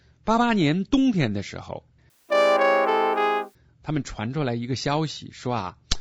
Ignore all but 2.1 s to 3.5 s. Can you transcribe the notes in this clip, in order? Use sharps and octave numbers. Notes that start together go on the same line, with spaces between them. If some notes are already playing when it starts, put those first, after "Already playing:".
G#3 C4 E4 G4 D5
C#5
A4
G#4